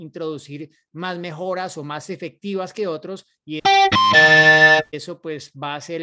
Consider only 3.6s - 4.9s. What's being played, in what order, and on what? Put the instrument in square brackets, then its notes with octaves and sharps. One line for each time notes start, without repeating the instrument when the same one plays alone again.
[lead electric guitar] G4
G#2 C6
[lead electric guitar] A#4 D#5 [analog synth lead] A6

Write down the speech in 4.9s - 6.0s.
eso pues va a ser